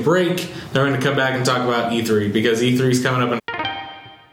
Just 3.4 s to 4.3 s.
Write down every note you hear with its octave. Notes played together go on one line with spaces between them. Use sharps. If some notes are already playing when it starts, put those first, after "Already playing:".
A#4
F4
D#4
G5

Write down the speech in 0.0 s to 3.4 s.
a break. Then we're gonna come back and talk about E3 because E3 is coming up in